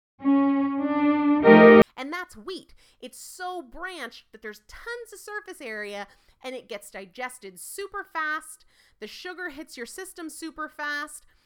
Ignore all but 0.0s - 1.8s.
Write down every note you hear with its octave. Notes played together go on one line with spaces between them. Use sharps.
C#4
D4
F3 A3 D#4 G4 A#4 D#5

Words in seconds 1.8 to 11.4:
And that's wheat. It's so branched that there's tons of surface area and it gets digested super fast. The sugar hits your system super fast